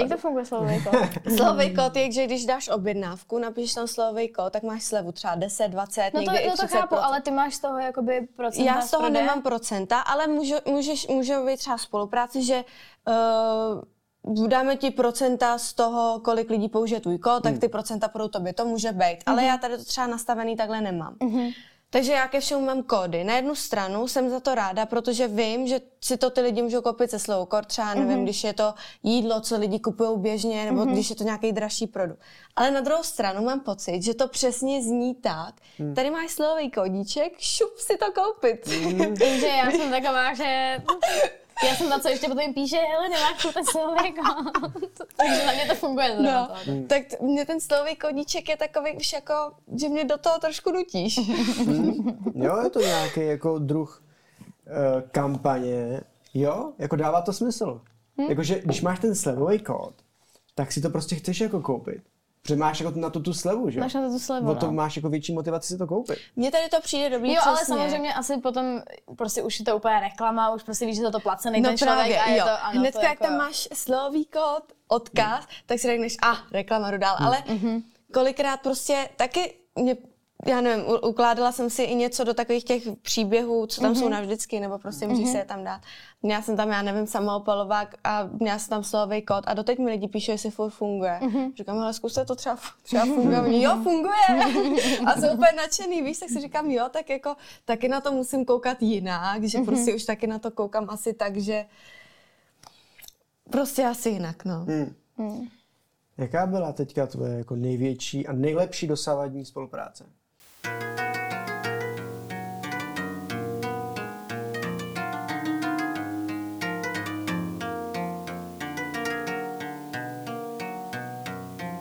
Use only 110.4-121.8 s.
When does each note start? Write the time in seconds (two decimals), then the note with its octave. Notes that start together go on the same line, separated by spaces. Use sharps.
110.64 A#2 B4
110.81 G#4
110.97 B3 F#4
111.14 F#4
111.30 F#3 F4
111.47 G#4
111.64 A#2 A#4
111.80 B4
111.97 F#2
112.30 F#3
112.63 D3 D5
112.71 B4
112.80 D5
112.96 F#2 D#5
113.30 A#2
113.63 B3
113.96 G#3
114.29 A#2
114.54 D#5
114.62 F2 D5
114.79 D5
114.95 F#3 F4
115.12 D4
115.28 D3 D#4
115.45 D#4
115.62 B3 F4
115.78 G#4
115.95 G#2
116.28 G#3
116.61 F3 A#4
116.83 B4
116.94 G#2 D#5
117.06 D5
117.27 F2 D5
117.61 A#3
117.94 F3
118.27 F2
118.60 D3 D5
118.77 B4
118.94 A#3 A#4
119.05 G#4 A#4
119.27 F#3 A#4
119.60 D3
119.93 B2
120.27 A#3
120.60 F#3
120.93 B2
121.26 F#2
121.59 F3